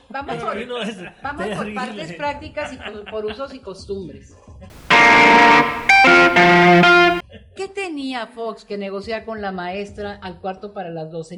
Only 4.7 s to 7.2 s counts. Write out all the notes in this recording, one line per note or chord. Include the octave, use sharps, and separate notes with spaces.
D3 A#3
G5
C4 F4
F3
F4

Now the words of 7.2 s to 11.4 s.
¿Qué tenía Fox que negociar con la maestra al cuarto para las 12?